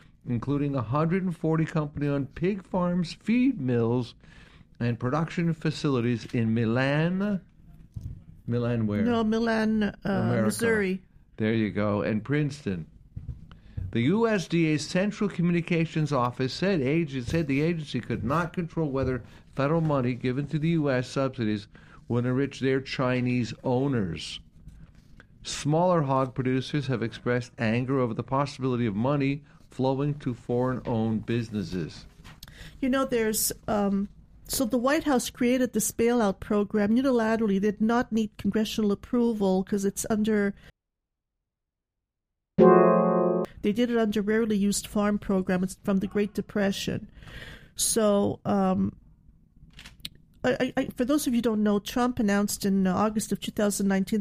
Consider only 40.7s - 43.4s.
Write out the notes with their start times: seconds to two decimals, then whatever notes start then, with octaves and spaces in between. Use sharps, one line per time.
42.58 F3 F#3 A3 F#4 G#4 C5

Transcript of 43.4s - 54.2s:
They did it under rarely used farm program. It's from the Great Depression. So, um, I, I, for those of you who don't know, Trump announced in August of 2019